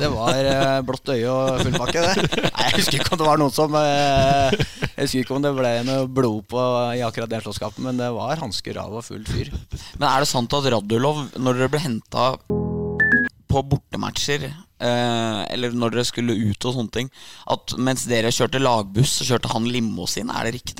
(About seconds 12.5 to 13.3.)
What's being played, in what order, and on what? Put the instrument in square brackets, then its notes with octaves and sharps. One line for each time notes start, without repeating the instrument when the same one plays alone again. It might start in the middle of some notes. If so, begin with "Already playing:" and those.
Already playing: [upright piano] E2 B2 G#3
[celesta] A6
[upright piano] B3 [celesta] G#6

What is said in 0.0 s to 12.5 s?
Det var eh, blått øye og full pakke, det. Nei, jeg husker ikke om det var noen som eh, Jeg husker ikke om det ble noe blod på i akkurat den slåsskapet, men det var hansker av og full fyr. Men er det sant at Radulov, når dere ble henta